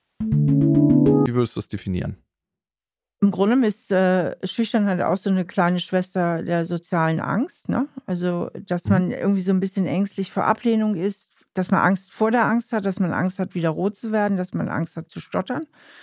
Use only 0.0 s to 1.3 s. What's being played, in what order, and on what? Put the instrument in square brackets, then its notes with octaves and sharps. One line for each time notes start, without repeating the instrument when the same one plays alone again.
[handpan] A3
D3
C#4
E4
D4
B3
G#4